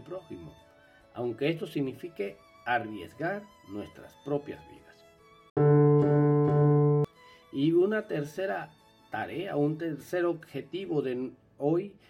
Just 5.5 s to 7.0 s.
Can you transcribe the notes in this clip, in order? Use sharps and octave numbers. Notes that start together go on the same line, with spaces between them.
D3
D3
D3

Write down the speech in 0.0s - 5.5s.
prójimo, aunque esto signifique arriesgar nuestras propias vidas.